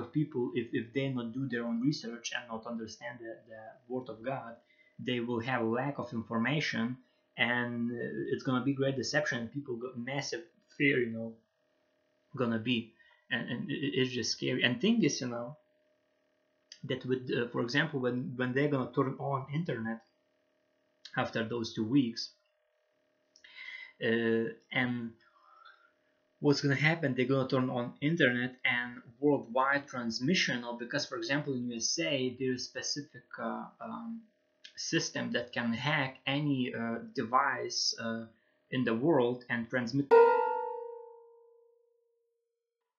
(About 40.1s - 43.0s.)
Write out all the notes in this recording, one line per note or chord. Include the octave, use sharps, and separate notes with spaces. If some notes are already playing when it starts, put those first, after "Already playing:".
A#4 B4 A5 A#5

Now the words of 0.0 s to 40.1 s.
of people if, if they not do their own research and not understand the, the word of god they will have lack of information and it's going to be great deception people got massive fear you know gonna be and, and it's just scary. And thing is you know that with uh, for example when when they're gonna turn on internet after those two weeks uh, and what's gonna happen they're gonna turn on internet and worldwide transmission or because for example in usa there's a specific uh, um, system that can hack any uh, device uh, in the world and transmit